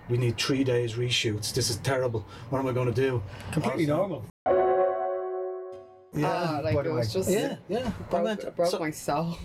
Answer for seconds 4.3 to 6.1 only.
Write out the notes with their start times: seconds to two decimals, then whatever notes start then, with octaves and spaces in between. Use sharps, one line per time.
4.46 F#4 C5 C#5 E5 F#5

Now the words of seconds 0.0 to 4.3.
We need three days reshoots. This is terrible. What am I going to do? Completely normal.